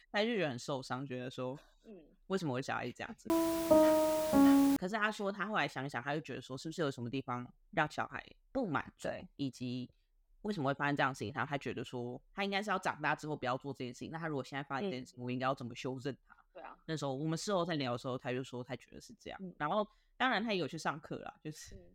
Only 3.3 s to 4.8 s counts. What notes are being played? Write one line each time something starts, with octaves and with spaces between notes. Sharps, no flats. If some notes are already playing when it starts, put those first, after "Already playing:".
Already playing: E4
D#4
C#4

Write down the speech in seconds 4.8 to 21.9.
可是她说她后来想一想，她就觉得说，是不是有什么地方让小孩不满？对，以及。为什么会发生这样的事情？她她觉得说，她应该是要长大之后不要做这件事情。那她如果现在发生这件事情，我应该要怎么修正他？对啊。那时候我们事后在聊的时候，她就说她觉得是这样。然后当然她也有去上课啦，就是